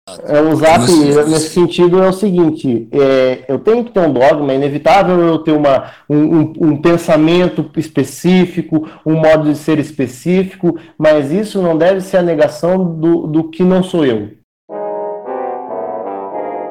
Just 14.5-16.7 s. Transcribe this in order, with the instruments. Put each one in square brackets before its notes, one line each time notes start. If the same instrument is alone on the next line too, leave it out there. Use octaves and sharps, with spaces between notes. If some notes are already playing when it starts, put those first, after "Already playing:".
[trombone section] E3 F#3 G#3 D#4
E2 B2 C4 F#4 G4
C#2 F#2 A#2 A3 B3
G2
D2 B2 F3 A#3 D#4 G#4